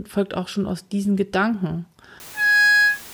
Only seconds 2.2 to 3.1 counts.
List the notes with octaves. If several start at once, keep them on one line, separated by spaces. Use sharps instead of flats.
G#5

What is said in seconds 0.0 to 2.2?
folgt auch schon aus diesen Gedanken